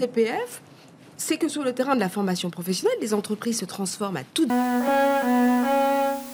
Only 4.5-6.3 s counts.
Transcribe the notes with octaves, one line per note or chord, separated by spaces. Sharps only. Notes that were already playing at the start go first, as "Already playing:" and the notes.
Already playing: B3
C#4
B3
C#4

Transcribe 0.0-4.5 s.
Le CPF, c'est que sur le terrain de la formation professionnelle, les entreprises se transforment à toute